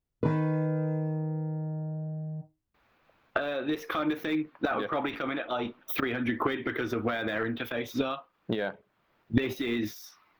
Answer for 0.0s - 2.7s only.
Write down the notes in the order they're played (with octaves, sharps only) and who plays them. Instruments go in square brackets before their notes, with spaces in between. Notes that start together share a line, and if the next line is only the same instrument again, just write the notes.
[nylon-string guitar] D#3 B4